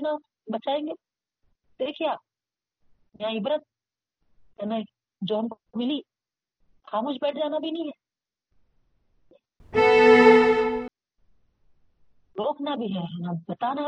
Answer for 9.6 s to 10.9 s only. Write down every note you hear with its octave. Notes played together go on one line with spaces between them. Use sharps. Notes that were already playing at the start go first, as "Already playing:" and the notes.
B3 A4